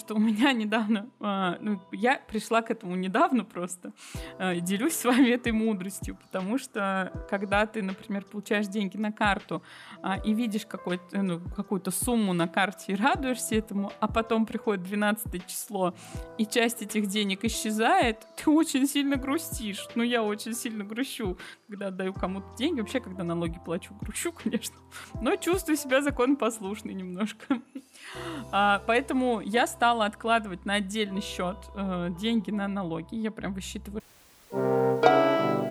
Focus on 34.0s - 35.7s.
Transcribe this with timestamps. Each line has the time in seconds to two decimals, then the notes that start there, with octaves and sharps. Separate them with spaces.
34.52 C3 G3 A#4
35.03 C#3 D4 E4 A#4 F#5
35.36 B2 D3 G3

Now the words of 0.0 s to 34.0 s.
что у меня недавно, э, ну, я пришла к этому недавно просто, э, делюсь с вами этой мудростью, потому что когда ты, например, получаешь деньги на карту э, и видишь какой-то, ну, какую-то сумму на карте и радуешься этому, а потом приходит 12 число, и часть этих денег исчезает, ты очень сильно грустишь. Ну, я очень сильно грущу, когда отдаю кому-то деньги. Вообще, когда налоги плачу, грущу, конечно. Но чувствую себя законопослушной немножко. А, поэтому я стала откладывать на отдельный счет э, деньги на налоги. Я прям высчитываю